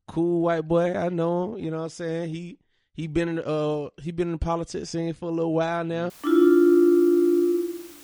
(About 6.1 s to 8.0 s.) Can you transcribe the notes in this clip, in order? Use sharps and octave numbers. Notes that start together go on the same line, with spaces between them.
D4 E4 F4